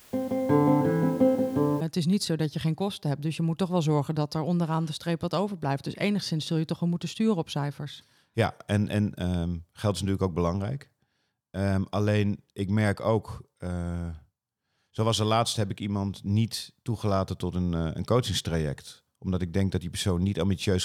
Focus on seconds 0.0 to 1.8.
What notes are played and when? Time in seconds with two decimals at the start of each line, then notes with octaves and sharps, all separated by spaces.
0.13 C4
0.31 C4
0.49 D3
0.67 C4
0.85 E3
1.02 C4
1.20 C4
1.38 C4
1.56 D3